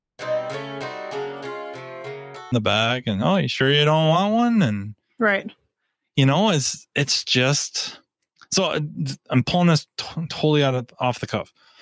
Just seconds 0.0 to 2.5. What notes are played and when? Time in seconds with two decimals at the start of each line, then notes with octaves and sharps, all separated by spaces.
0.19 B2 G3 C4 D#4
0.50 C#3 F3 A3 C#4
0.81 G3 C4 D#4 F#4
1.11 C#3 F#3 A#3 D4
1.43 G#3 C#4 F4
1.74 C3 F3 A3
2.04 C#3 F#3 A#3
2.34 F#4 A4